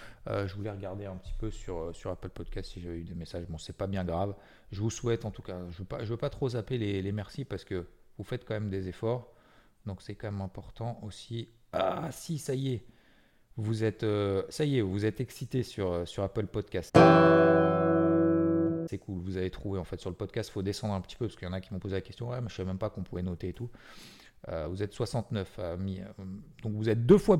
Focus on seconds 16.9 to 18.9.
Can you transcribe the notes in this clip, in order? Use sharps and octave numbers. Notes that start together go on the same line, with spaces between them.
F#2 E3 E4 G4 G5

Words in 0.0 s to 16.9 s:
Je voulais regarder un petit peu sur, Apple Podcast si j'avais eu des messages. Bon, c'est pas bien grave. Je vous souhaite en tout cas, je veux pas, je veux pas trop zapper les merci parce que vous faites quand même des efforts. Donc c'est quand même important aussi. Ah si, ça y est. Vous êtes, euh, ça y est, vous êtes excité sur, euh, sur Apple Podcast,